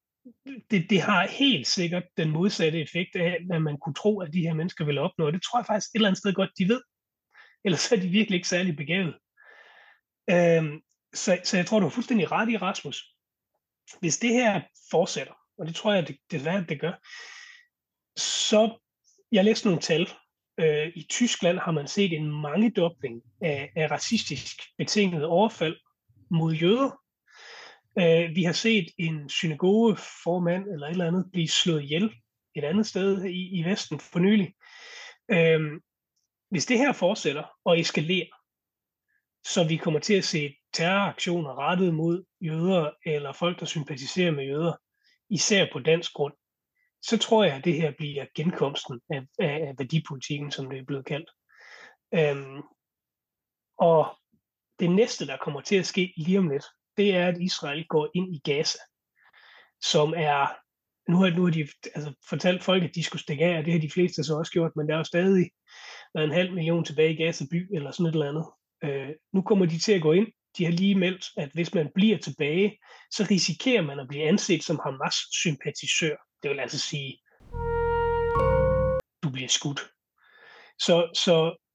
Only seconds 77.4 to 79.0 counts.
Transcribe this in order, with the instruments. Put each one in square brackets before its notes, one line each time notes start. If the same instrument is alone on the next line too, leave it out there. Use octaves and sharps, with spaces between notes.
[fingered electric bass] E1 [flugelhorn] A#4
[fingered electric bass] B1 G2 D3 [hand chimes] C5 C#6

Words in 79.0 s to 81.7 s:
du bliver skudt. Så, så